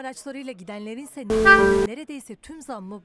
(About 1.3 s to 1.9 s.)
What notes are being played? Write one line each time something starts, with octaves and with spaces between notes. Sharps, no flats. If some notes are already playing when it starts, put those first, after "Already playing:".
Already playing: A3
G4
G3